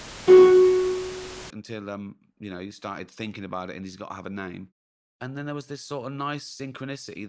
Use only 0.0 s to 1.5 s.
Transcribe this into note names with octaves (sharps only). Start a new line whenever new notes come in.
F#4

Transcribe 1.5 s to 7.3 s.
until um, you know, you started thinking about it, and he's got to have a name. And then there was this sort of nice synchronicity